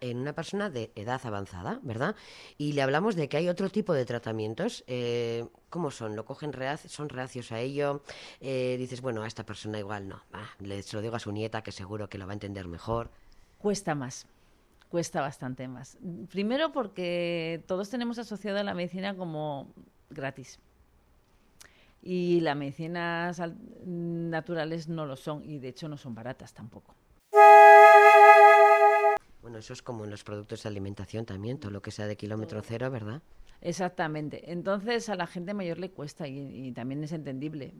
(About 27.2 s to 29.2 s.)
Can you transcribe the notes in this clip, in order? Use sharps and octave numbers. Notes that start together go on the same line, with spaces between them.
G#4 E5 G#5